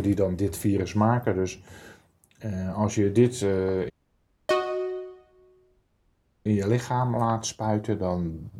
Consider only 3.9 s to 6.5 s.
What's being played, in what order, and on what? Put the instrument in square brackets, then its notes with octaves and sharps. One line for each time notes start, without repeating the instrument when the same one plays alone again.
[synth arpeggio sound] F#4 D#5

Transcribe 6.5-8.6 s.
in je lichaam laat spuiten, dan,